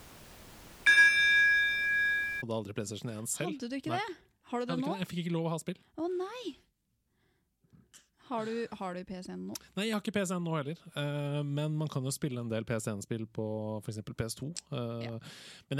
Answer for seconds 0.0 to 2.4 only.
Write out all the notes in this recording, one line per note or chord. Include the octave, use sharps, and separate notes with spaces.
G#6 D7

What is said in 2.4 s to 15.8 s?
hadde aldri PlayStation 1 selv. Hadde du ikke Nei. det? Har du det nå? jeg fikk ikke lov å ha spill. Å nei! Har du, har du PC-en nå? Nei, jeg har ikke PS1 nå heller, eh, men man kan jo spille en del PS1-spill på f.eks. PS2. eh, Ja. Men